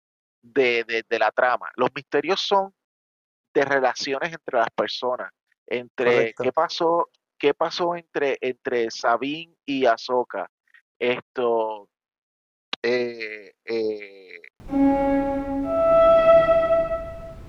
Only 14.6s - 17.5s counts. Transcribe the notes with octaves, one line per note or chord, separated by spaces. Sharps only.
C#4
E5